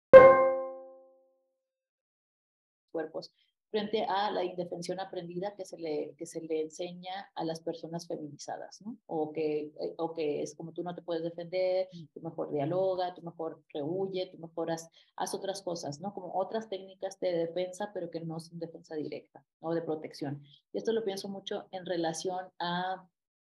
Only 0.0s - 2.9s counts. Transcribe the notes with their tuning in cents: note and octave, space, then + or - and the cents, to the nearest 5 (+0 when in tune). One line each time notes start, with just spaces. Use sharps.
C5 +15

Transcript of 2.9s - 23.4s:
cuerpos frente a la indefensión aprendida que se le, que se le enseña a las personas feminizadas, ¿no? O que, eh, o que es como tú no te puedes defender, tú mejor dialoga, tú mejor rehuye, tú mejor haz, otras cosas, ¿no? Como otras técnicas de defensa, pero que no son defensa directa o de protección. Y esto lo pienso mucho en relación a